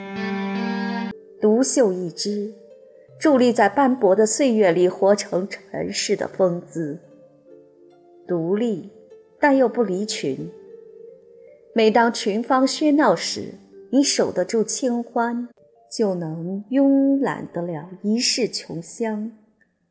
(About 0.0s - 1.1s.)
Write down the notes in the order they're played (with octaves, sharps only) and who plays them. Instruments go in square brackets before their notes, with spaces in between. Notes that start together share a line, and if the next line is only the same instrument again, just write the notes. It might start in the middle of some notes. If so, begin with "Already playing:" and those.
Already playing: [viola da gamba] G3
[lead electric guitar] A3
A#3